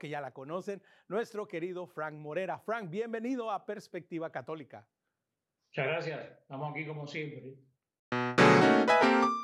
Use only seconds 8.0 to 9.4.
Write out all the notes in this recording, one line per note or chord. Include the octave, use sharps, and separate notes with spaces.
B2
B2 D3 F3 F#3 A3 G#4
A3 A#3 C#4 D#4 F#4
B4 D#5 E5 G#5
A#3 C4 G4 A4 A#4
D6